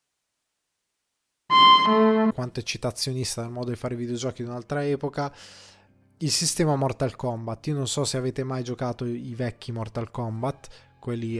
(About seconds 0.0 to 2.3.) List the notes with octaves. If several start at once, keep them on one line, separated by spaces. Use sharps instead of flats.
C6
A3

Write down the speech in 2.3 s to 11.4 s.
quanto è citazionista nel modo di fare videogiochi di un'altra epoca, il sistema Mortal Kombat. Io non so se avete mai giocato i vecchi Mortal Kombat, quelli